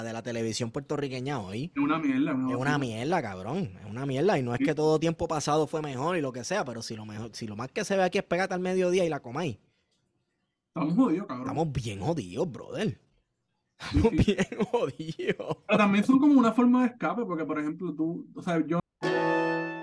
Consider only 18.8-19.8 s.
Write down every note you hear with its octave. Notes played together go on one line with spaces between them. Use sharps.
E3 F#4 C#5 D#5 A5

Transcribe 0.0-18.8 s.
de la televisión puertorriqueña hoy, es una mierda. es una mierda, cabrón. Es una mierda. Y no es que todo tiempo pasado fue mejor y lo que sea, pero si lo mejor, si lo más que se ve aquí es pegarte al mediodía y la comáis. Estamos jodidos, cabrón. Estamos bien jodidos, brother. Estamos bien jodidos. Pero también son como una forma de escape, porque por ejemplo, tú, o sea, yo